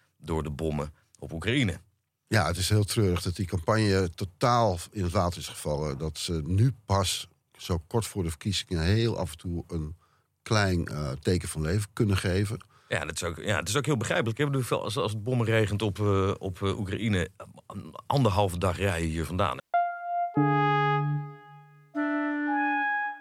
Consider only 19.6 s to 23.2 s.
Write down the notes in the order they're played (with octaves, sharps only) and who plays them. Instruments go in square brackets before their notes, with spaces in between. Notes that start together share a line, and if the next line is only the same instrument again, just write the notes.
[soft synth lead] F5
[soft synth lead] D3 [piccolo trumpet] G#4
[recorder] D4 [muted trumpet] E5
[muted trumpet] G#5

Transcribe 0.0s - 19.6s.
door de bommen op Oekraïne. Ja, het is heel treurig dat die campagne totaal in het water is gevallen. Dat ze nu pas, zo kort voor de verkiezingen, heel af en toe een klein eh, teken van leven kunnen geven. Ja, dat is ook, ja, het is ook heel begrijpelijk. Ik bedoel, Als, als het bommen regent op, eh, op eh, Oekraïne, anderhalve dag rijden hier vandaan.